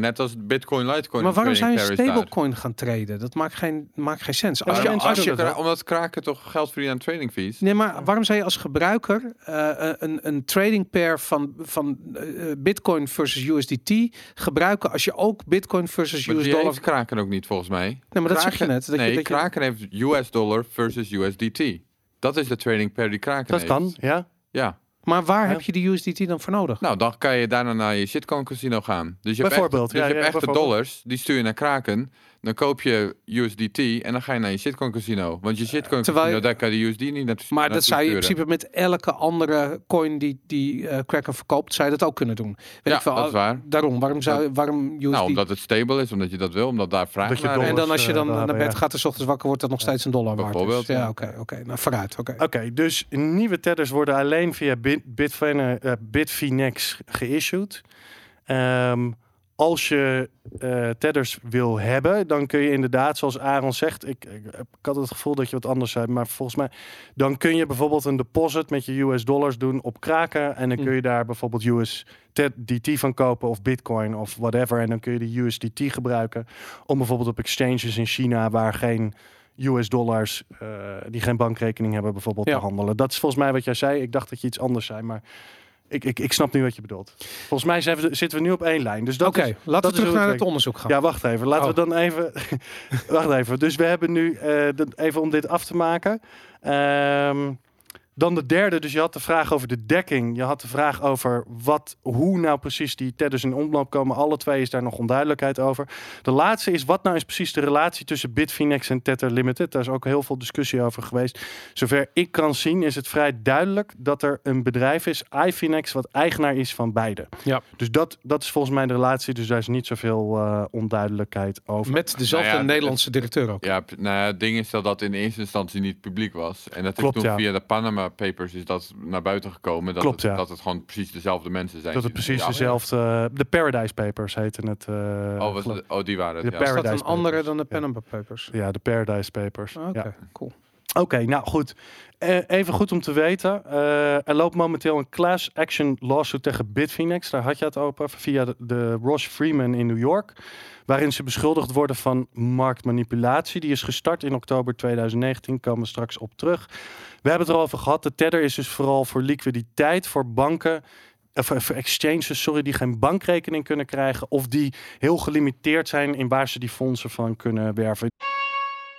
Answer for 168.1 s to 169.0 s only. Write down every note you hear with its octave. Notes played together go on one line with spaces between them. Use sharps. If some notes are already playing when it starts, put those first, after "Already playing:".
C#5